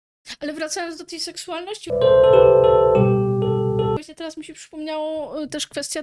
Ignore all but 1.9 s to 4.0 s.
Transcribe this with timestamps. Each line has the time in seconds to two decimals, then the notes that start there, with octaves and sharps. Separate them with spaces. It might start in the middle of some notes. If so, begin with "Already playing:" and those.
Already playing: B2 G3 B4 C5 D5 E5
2.01 A4 C5
2.24 A4
2.33 G4 B4
2.64 A4
2.95 B2 G3 G4
3.42 A4
3.79 A4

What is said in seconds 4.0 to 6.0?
właśnie teraz mi się przypomniało y, też kwestia